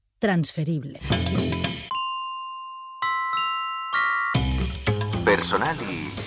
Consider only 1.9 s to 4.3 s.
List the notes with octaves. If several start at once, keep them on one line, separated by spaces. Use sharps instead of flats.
C6 F7
C6 E6 B6
E6 F7
C#6 D6 F6 A#6 B6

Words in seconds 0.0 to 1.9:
transferible.